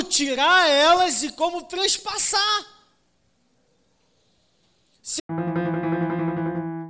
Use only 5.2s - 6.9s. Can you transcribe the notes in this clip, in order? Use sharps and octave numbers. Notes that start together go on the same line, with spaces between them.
E3
F3
E3
F3
E3
F3
E3
F3
E3
F3
E3
F3
E3
F3
E3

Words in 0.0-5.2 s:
tirar elas e como transpassar. Se